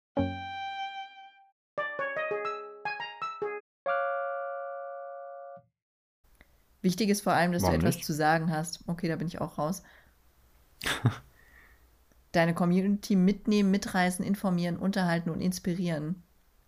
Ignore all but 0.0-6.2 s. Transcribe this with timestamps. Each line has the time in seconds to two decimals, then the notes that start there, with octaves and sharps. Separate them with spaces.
0.17 F#2 A#3 C#4 G5
1.78 D5
1.99 C#5
2.17 D#5
2.31 G#4
2.45 E6
2.85 G#5
3.00 A#5
3.22 E6
3.42 G#4
3.86 C#5 F5 D6 F6 F#6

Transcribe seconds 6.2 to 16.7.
Wichtig ist vor allem, dass Warum du etwas nicht? zu sagen hast. Okay, da bin ich auch raus. Deine Community mitnehmen, mitreißen, informieren, unterhalten und inspirieren.